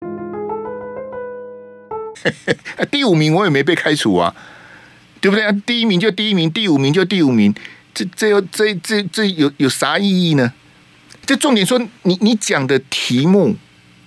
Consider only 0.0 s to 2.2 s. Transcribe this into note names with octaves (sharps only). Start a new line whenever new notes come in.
G#2 E3 F4
F4
G#4
A4
B4
B4
C5
B4
A4